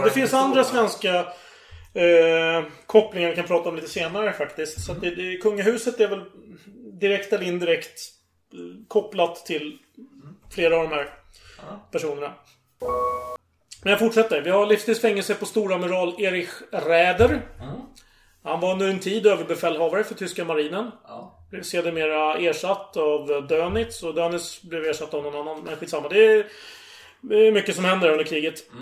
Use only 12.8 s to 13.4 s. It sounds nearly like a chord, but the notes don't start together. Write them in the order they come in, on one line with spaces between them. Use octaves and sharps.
B4 D#5 C#6